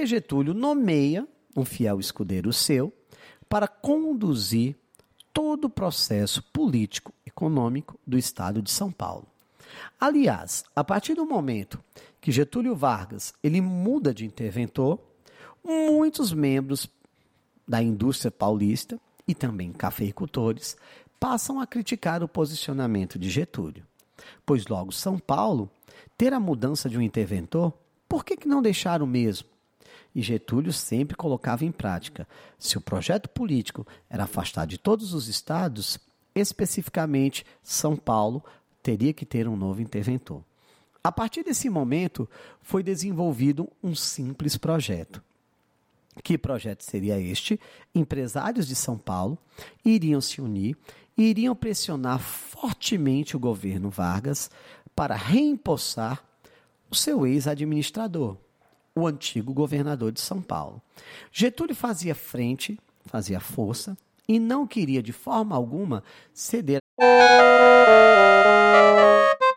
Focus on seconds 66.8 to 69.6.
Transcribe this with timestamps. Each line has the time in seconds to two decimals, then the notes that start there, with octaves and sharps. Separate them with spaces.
67.00 B3 G5 A5
67.19 F#5 G#5
67.29 B3
67.38 D#5 F5
67.59 B3
67.86 A3
68.15 G3
68.45 G#3
68.73 D5 E5
68.97 D5
69.01 C#5 D#5
69.41 C5